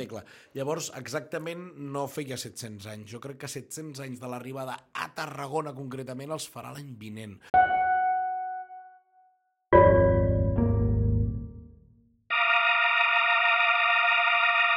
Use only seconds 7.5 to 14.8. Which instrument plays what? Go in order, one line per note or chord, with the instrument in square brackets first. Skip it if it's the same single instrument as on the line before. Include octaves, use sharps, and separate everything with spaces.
[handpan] F#5
[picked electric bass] D#1 G#1 F2 [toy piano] F4 C#5 D5
[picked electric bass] D#1 G#1 A#3
[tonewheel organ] F5 A#5 D6 D#6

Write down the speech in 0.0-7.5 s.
Tecla. Llavors, exactament no feia 700 anys. Jo crec que 700 anys de l'arribada a Tarragona, concretament, els farà l'any vinent.